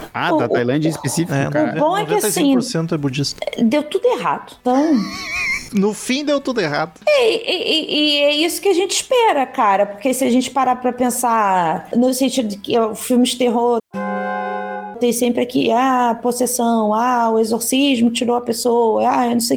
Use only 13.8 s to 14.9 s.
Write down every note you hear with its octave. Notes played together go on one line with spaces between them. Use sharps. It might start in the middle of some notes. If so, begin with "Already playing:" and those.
G3 F4 G4 G#4 C5 F#5 G#5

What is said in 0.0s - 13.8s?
Ah, O- da o- Tailândia em específico, É, cara. bom é que assim- 95% é budista. Deu tudo errado. Então, No fim deu tudo errado. e, e- e é isso que a gente espera, cara. Porque se a gente parar pra pensar no sentido de que o filme de terror